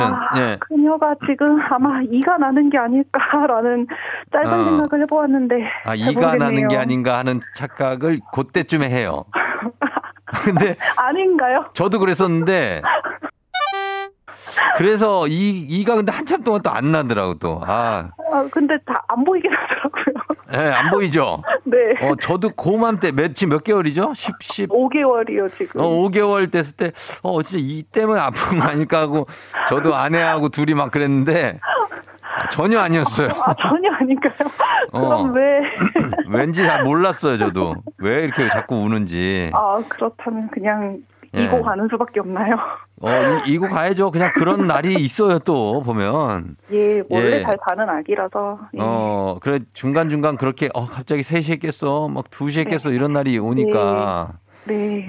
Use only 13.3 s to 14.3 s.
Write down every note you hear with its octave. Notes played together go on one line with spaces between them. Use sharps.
F#5
D5
G5
G4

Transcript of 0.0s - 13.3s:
아, 예. 그녀가 지금 아마 이가 나는 게 아닐까라는 짧은 어. 생각을 해보았는데 아잘 이가 나는 게. 아닌가 하는 착각을 그때쯤에 해요. 근데 아닌가요? 저도 그랬었는데